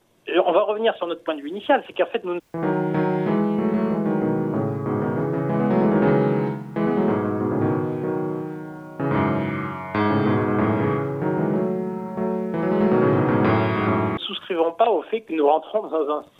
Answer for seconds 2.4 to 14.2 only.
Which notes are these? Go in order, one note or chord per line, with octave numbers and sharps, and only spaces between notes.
E3
D#3 F#3
D#3 F#3
E3 G#3
F#3 A3
F#3 A3
E3 G#3
D#3 F#3
B2 D#3
A2 C#3
G#2 B2
B2 D#3
C#3 E3
C#3 E3
E3 G#3
G#3 B3
F#3 A3
E3 G#3
D#3 F#3
C#3 E3
E3 G#3
G#3 B3
F#3 A3
G#2 B2
G#2
G#2 B2
A2 C#3
B2 D#3
D#3 F#3
C#3 E3
G#2
F#2
G#2
A2 C#3
G#2 B2
G#2
G#2
F#2 A2
C#3 E3
D#3 F#3
E3 G#3
F#3 A3
F#3 A3
E3
F#3
G#3
F#3 A3
B2 D#3
A2 C#3
G#2 B2
G#2 B2
F#2 A2
G#2
F#2 A2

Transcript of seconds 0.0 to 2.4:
euh, on va revenir sur notre point de vue initial, c'est qu'en fait, nous ne